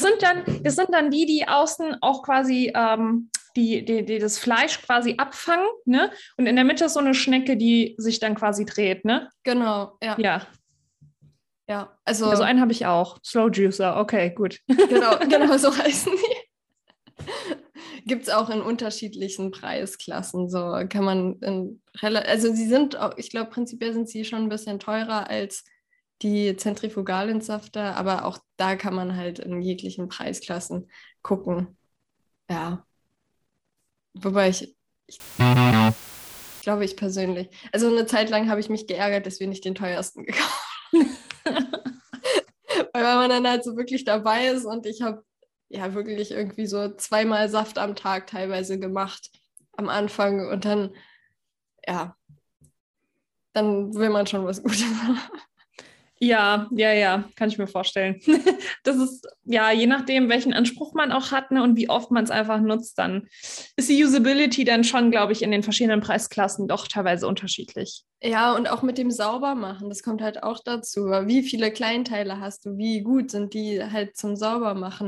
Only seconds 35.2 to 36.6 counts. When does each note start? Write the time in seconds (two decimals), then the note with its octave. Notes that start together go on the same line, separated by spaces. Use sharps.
35.40 B2
35.56 B2
35.72 A2